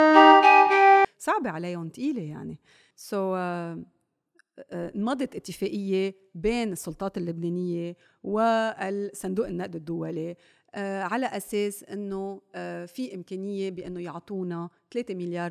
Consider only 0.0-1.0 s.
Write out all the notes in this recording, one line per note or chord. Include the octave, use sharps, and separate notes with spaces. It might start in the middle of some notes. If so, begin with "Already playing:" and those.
Already playing: D#4
G4 A#5
G4 G#5
G4 G5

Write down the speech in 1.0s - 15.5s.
صعبه عليهم تقيلة يعني. سو so, uh, انمضت اتفاقية بين السلطات اللبنانية والصندوق النقد الدولي آه، على أساس أنه آه، في إمكانية بأنه يعطونا 3 مليار